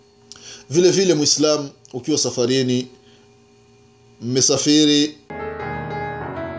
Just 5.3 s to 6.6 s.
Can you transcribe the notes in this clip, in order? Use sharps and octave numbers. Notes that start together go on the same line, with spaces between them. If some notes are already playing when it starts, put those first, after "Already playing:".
Already playing: E2 D#3 A3 C#4 G#4
A4
E1 D#2 D#3 G#4
G#4
F#1 E2 C#3 F#4
E4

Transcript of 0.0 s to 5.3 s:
vile vile mwislamu ukiwa safarini mmesafiri